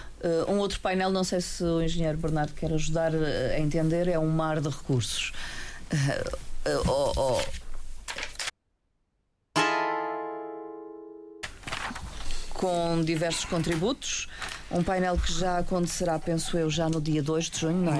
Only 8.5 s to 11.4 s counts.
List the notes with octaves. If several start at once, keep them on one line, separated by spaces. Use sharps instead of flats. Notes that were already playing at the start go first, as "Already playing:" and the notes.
E4 F4 G#4 A4 D#5 E5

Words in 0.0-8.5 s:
Uh, um outro painel, não sei se o engenheiro Bernardo quer ajudar a entender, é um mar de recursos. Oh, oh,